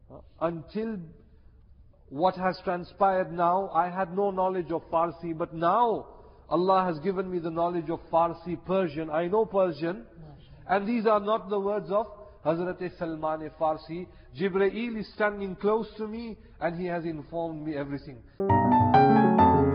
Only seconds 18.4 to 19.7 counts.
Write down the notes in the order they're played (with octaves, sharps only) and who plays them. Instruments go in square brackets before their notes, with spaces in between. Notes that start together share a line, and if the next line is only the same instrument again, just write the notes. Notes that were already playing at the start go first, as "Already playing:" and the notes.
Already playing: [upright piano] G3
B1 A#5
B2
A5
B1
C#3 G5
A3
G#5
F#3
F2 A5
C#3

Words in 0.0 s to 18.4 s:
Until what has transpired now, I had no knowledge of Farsi, but now Allah has given me the knowledge of Farsi, Persian. I know Persian. And these are not the words of Hazrat Salman Farsi. Jibreel is standing close to me and he has informed me everything.